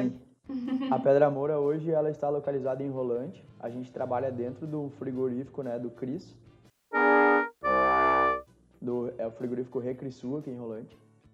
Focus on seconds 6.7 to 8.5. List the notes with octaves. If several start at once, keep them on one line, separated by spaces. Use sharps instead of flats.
B3 D4 G#4 A#4
C2 D5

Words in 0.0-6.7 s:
Sim. A Pedra Moura hoje ela está localizada em Rolante. A gente trabalha dentro do frigorífico, né, do Cris